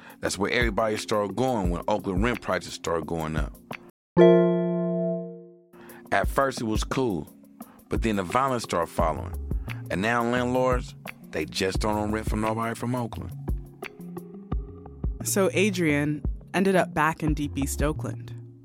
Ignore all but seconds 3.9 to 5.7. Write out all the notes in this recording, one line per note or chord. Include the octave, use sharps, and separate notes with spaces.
F3 F4 A#4 E5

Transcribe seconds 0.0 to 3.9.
that's where everybody started going when Oakland rent prices started going up.